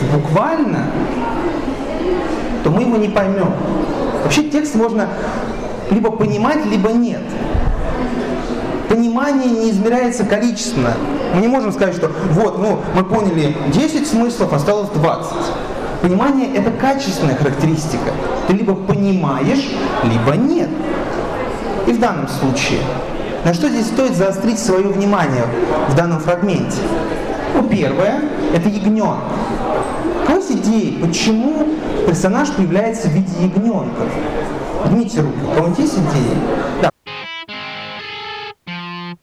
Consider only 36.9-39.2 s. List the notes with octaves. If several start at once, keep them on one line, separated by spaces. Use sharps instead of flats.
C4 G#4
E4
G#3 C4
G#4 A4
F3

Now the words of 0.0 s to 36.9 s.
буквально, то мы его не поймем. Вообще текст можно либо понимать, либо нет. Понимание не измеряется количественно. Мы не можем сказать, что вот, ну, мы поняли 10 смыслов, осталось 20. Понимание– это качественная характеристика. Ты либо понимаешь, либо нет. И в данном случае, на что здесь стоит заострить свое внимание в данном фрагменте? Ну, первое– это кого есть идеи, почему персонаж появляется в виде ягненка? Поднимите руку. У кого есть идеи? Да,